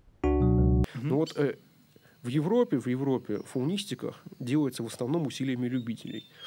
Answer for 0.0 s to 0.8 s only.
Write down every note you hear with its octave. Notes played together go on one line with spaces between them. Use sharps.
C#2 D4 F#4
B2 F#3
C#2